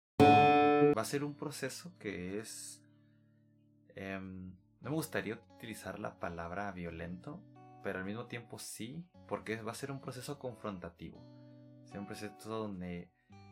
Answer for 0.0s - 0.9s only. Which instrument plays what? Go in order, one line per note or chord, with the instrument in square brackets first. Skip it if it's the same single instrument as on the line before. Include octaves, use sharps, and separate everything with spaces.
[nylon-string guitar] D3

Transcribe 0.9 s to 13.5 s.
va a ser un proceso que es. Em, no me gustaría utilizar la palabra violento, pero al mismo tiempo sí, porque va a ser un proceso confrontativo. Es un proceso donde